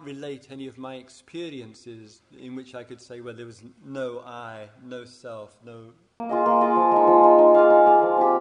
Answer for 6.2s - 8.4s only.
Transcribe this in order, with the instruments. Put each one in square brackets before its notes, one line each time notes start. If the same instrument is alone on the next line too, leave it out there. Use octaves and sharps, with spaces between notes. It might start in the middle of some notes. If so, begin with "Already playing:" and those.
Already playing: [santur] A#3
F4 G#4 D#5
A#3
F4 G#4 D#5
F3
G#3 D#4
F3
G#3 D#4
D#4
G#4 D5 F5
D#4
G#4 D5 F5
F3
C4 G4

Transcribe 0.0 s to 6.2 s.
relate any of my experiences in which I could say, well, there was no I, no self, no,